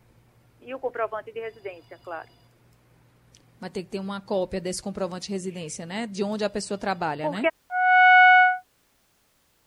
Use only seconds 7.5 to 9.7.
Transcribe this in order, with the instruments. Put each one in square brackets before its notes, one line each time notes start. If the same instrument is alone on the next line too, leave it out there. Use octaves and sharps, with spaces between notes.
[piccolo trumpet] F#5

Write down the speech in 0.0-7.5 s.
E o comprovante de residência, claro. Mas tem que ter uma cópia desse comprovante de residência, né? De onde a pessoa trabalha, Porque né?